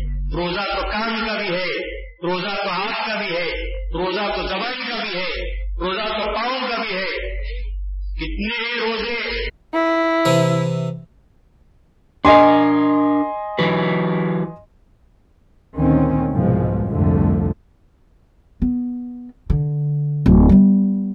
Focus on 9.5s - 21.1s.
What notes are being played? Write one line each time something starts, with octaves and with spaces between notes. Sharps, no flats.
E4
C3 E3
D4 A#4 D#5 G#5 C6
E3 F#3 B4
D2 A#2 D#3 C4 C#4
C2 G#2 B2 F3 G#3
C2 F2 G#2 D3 F3 A3
B3
D3
D1 F#2
G3 B3